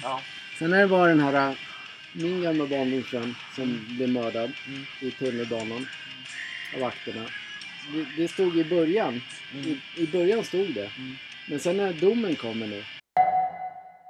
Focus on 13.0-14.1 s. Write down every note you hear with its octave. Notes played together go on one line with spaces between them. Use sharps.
F#5